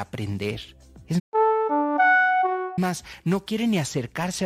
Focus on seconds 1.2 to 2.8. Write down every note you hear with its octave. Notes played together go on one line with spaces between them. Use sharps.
A4
D4
F#5
F#4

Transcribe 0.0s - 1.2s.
aprender. Es